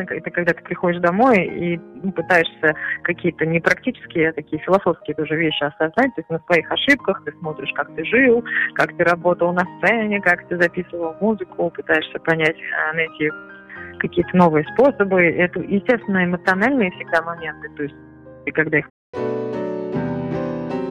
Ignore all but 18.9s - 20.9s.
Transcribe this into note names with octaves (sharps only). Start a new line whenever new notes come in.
B2 A3 D4 F#4 B4
F#3 A3 D4
E2 C3 G3 B3
E3 B3 D4 G4 C5
F#3 C4 G4